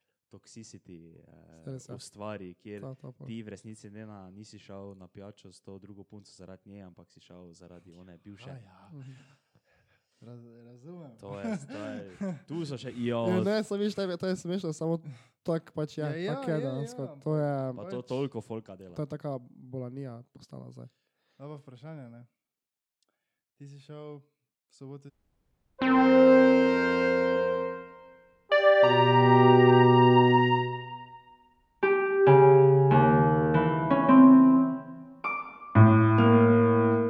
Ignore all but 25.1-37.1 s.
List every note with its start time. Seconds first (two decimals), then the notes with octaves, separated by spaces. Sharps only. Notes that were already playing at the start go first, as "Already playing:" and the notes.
25.82 F2 C4 A#4 C5
28.52 G4 D5
28.84 B2 A#5
31.83 G4
32.27 C#3
32.91 D#2
33.54 E3
33.90 C#4
34.09 C4
35.24 D6
35.75 A2
36.18 A#3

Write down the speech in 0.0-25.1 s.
toxicity Saj eh, ja. ustvari, kjer Ta, ta, pa. ti v resnici ne na, nisi šel na pijačo s to drugo punco zaradi nje, ampak si šel zaradi one bivše. A ja. Raz, razumem. To je, zdaj, tu so še Ja, ijo. Ne, sem viš, tebi, to je smešno, samo tako pač je. Ja, ja, tako je je, dejansko. ja, To je, Pa to pač- toliko folka dela. to je taka bolanija postala zdaj. Dobro vprašanje, ne? Ti si šel v soboto